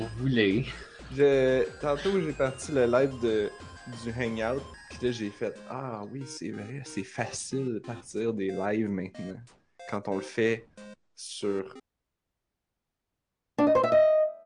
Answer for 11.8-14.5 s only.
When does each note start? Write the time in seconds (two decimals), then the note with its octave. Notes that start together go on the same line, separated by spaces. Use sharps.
13.58 D4
13.67 D#5
13.75 C5
13.83 E5
13.92 D#5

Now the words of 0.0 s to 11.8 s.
vous voulez. Je... Tantôt, j'ai parti le live de... du Hangout, puis là, j'ai fait Ah oui, c'est vrai, c'est facile de partir des lives maintenant quand on le fait sur